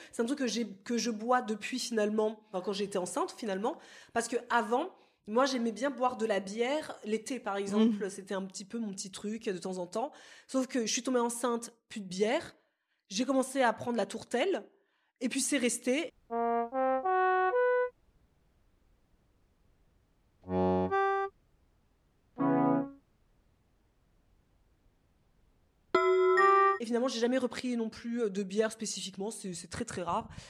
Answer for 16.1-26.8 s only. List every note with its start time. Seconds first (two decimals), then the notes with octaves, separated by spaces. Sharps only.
16.31 A#3
16.73 C4
17.05 F#4
17.52 B4
20.44 F#2
20.91 G4
22.39 C#3 E3 B3 C#4
25.95 F#4 E6
26.37 G4 A#6